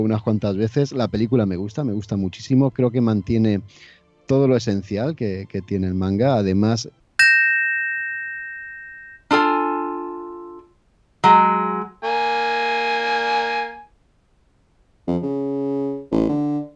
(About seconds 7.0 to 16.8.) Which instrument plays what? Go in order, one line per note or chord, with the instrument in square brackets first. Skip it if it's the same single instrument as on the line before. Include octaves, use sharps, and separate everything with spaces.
[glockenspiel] G6 A#6 E7
[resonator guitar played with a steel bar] D4 F4 A4 G#5
F#3 G#3
[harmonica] A#3 G#5
[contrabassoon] F2
C#3
A1
D3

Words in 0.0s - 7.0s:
unas cuantas veces. La película me gusta, me gusta muchísimo. Creo que mantiene todo lo esencial que, tiene el manga. Además,